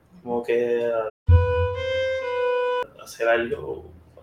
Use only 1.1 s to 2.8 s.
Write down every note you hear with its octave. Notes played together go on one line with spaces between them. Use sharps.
F2 B4
C5
B4